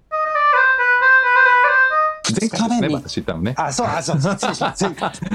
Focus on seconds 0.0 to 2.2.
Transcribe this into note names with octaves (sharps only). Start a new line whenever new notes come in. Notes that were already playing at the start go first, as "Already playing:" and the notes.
D#5
D#5
D5
B4
C5
B4
C5
B4
C5
B4
D5
C5
D#5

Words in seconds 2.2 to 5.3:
前回ね、私言ったのね。あ、そう、あ、そう、失礼しま した。